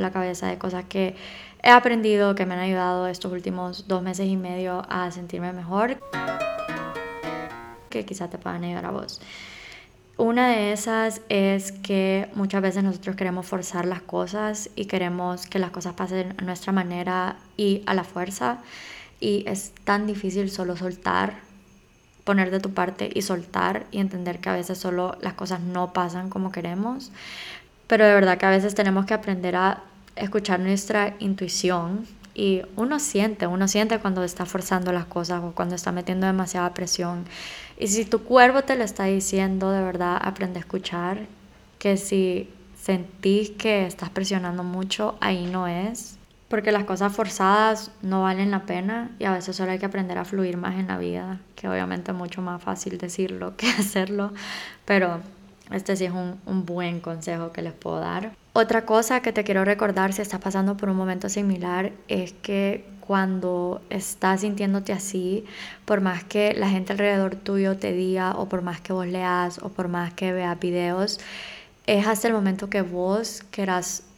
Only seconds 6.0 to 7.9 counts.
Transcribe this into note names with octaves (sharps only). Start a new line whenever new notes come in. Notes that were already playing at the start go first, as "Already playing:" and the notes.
Already playing: C#5
C#3 F#3 A#3 C#4
E5
F#2 D#5
D#5
E3 B3 D#4
C#5
F#2 A#4
E3 B3 D#4
A#2